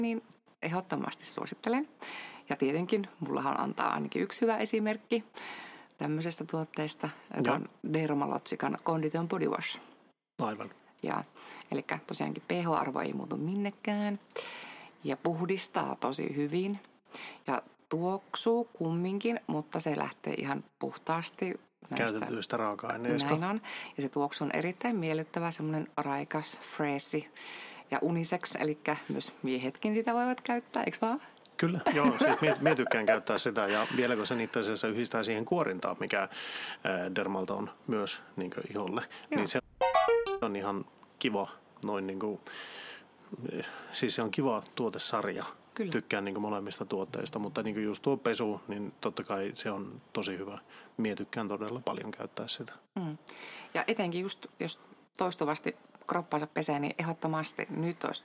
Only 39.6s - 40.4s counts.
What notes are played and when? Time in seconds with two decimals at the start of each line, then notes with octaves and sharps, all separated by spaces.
39.81 C5 F#5 A#5
39.94 E5 F#5 G#5 C#6 D6 B6
40.08 A#4
40.26 G4